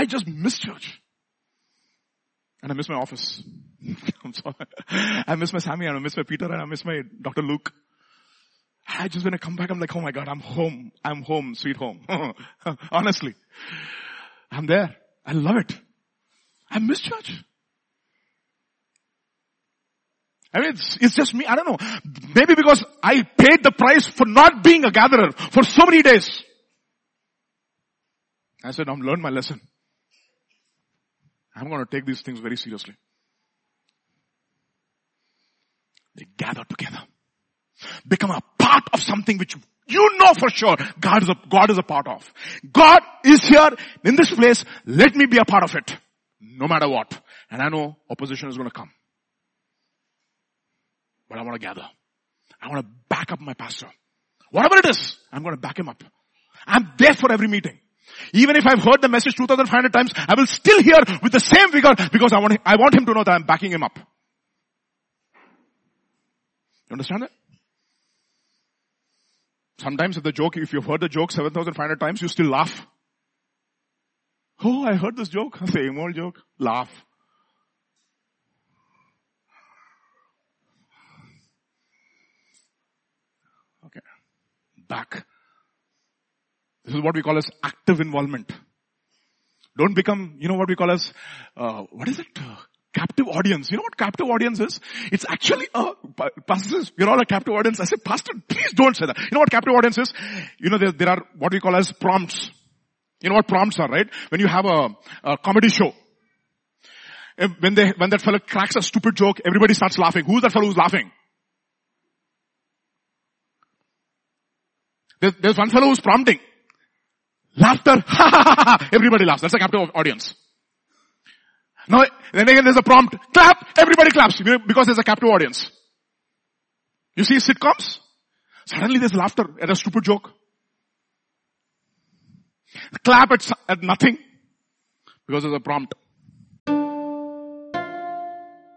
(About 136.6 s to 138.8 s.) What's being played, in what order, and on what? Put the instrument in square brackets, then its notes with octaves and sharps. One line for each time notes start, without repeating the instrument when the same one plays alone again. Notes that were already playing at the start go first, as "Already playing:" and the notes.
[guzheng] D4
F4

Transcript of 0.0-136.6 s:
just miss church. And I miss my office. I'm sorry. I miss my Sammy and I miss my Peter and I miss my Dr. Luke. I just when I come back, I'm like, oh my God, I'm home. I'm home, sweet home. Honestly. I'm there. I love it. I miss church. I mean, it's, it's just me. I don't know. Maybe because I paid the price for not being a gatherer for so many days. I said, I'm learned my lesson. I'm going to take these things very seriously. They gather together. Become a part of something which you know for sure God is a, God is a part of. God is here in this place. Let me be a part of it. No matter what. And I know opposition is going to come. But I want to gather. I want to back up my pastor. Whatever it is, I'm going to back him up. I'm there for every meeting. Even if I've heard the message 2500 times, I will still hear with the same vigor because I want, I want him to know that I'm backing him up. You understand that? Sometimes if the joke, if you've heard the joke 7,500 times, you still laugh. Oh, I heard this joke. Same old joke. Laugh. Okay. Back. This is what we call as active involvement. Don't become, you know what we call as, uh, what is it? Captive audience. You know what captive audience is? It's actually a, pastors, we're all a captive audience. I said, pastor, please don't say that. You know what captive audience is? You know, there, there are what we call as prompts. You know what prompts are, right? When you have a, a comedy show. Eh, when they, when that fellow cracks a stupid joke, everybody starts laughing. Who's that fellow who's laughing? There's one fellow who's prompting. Laughter. everybody laughs. That's a captive audience. Now, then again there's a prompt. Clap. Everybody claps because there's a captive audience. You see sitcoms? Suddenly there's laughter at a stupid joke. Clap at, at nothing because there's a prompt.